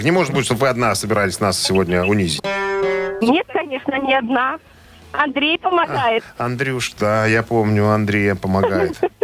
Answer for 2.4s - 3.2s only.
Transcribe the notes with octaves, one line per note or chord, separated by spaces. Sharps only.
G3
F#3